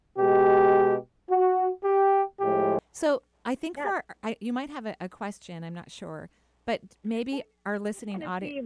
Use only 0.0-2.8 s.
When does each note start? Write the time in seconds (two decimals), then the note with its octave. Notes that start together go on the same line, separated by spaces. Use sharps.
0.18 B2 G#3 G4
1.29 F#4
1.84 G4
2.40 A2 F3 G#3 G4